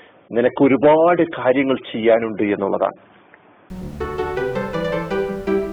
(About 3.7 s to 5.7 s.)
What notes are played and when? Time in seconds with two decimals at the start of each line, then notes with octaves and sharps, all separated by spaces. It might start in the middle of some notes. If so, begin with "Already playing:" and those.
Already playing: F#3
3.82 D2
4.00 D2 F#4 A4
4.18 D3 F#4 A4
4.37 C3 G4 B4
4.55 G3 A4 C5
4.73 E3 B4 D5
4.84 D5
4.92 E3 A4 C5
5.10 G3 G4 B4
5.28 G3
5.47 G3 E4 G4